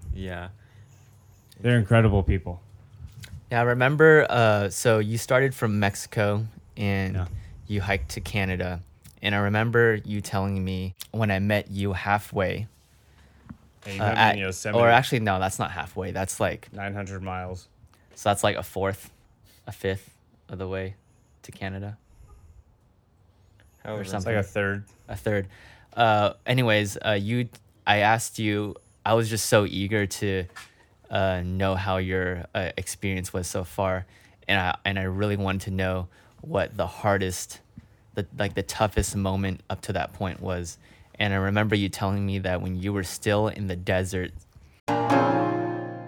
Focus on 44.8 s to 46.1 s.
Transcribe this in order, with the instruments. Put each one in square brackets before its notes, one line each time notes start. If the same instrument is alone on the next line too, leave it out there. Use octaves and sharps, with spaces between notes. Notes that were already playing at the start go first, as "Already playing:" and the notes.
[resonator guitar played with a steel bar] E2 D4 A#5 [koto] A#2
[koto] C#3 F3 [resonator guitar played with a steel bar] C4 D#4 F4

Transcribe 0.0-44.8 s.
yeah. They're incredible people. Yeah, I remember. Uh, so you started from Mexico and Yeah. you hiked to Canada, and I remember you telling me when I met you halfway. And you uh, at- or actually, no, that's not halfway. That's like 900 miles. so. That's like a fourth, a fifth of the way to Canada. However, Or something. like a third. a third. Uh, anyways, uh, you, I asked you. I was just so eager to uh, know how your uh, experience was so far, and I and I really wanted to know what the hardest, the like the toughest moment up to that point was. And I remember you telling me that when you were still in the desert,